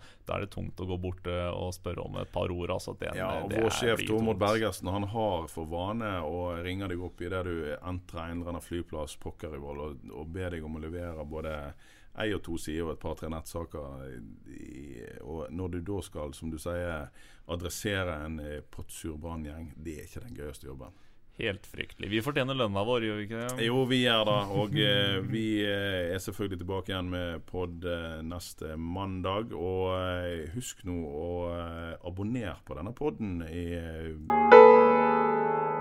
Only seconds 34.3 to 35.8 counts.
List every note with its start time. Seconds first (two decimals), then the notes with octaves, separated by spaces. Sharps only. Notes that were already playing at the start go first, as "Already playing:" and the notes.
Already playing: D#2 G#4
34.52 A4 B4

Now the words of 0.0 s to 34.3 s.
da, er det tungt å gå bort eh, og spørre om et par ord. Altså, det, ja, og Vår sjef Tormod Bergersen han har for vane å ringe deg opp idet du entrer en flyplass pokker i vold, og, og be deg om å levere både ei og to sider og et par-tre nettsaker. og når du da skal, som du sier, adressere en eh, pottsur branngjeng, det er ikke den gøyeste jobben. Helt fryktelig. Vi fortjener lønna vår, gjør vi ikke det? Jo, vi gjør det. Og eh, vi eh, er selvfølgelig tilbake igjen med pod eh, neste mandag. Og eh, husk nå å eh, abonnere på denne poden i eh,